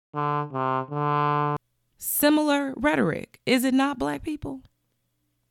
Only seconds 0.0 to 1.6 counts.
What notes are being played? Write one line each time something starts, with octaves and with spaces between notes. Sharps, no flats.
D3
C3
D3